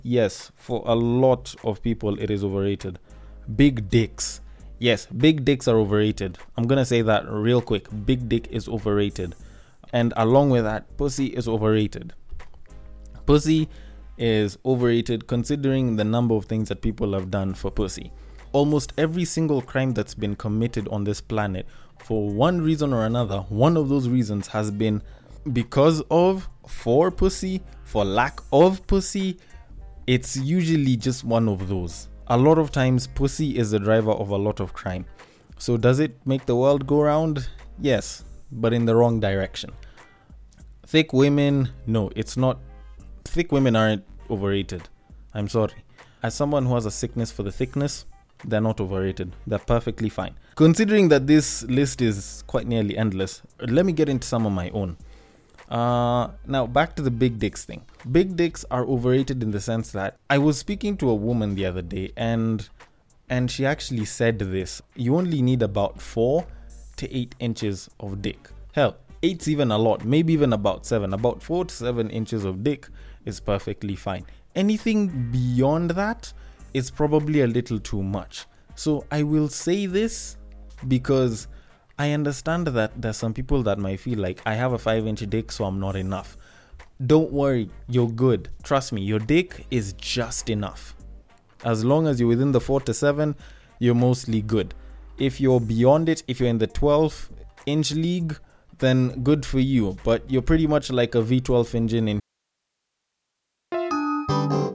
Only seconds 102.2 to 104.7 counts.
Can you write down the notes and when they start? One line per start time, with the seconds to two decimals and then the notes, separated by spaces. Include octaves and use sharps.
103.72 F4 E5
103.91 D4 G#5 D#6
104.29 D3 G3 C#4 G4 B4
104.51 B1 G2 C4